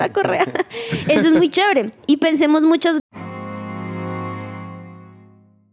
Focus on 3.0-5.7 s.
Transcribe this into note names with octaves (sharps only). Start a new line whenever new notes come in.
G#2 F3 G#3 A#3 C4 F#4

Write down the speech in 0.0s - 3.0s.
la correa. Eso es muy chévere. Y pensemos muchas